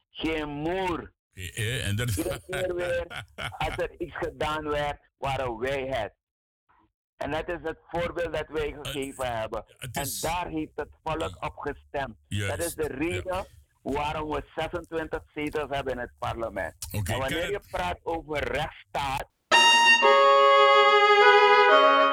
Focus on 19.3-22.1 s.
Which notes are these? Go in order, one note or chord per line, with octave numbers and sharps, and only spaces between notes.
A#5
G#4 C#5
B4
C#4 D#5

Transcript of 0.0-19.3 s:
Geen moer. Eh, en dat is... Iedere weer, als er iets gedaan werd, waren wij het. En dat is het voorbeeld dat wij gegeven hebben. En daar heeft het volk op gestemd. Juist, Dat is de reden waarom we 26 zetels hebben in het parlement. En wanneer je praat over rechtsstaat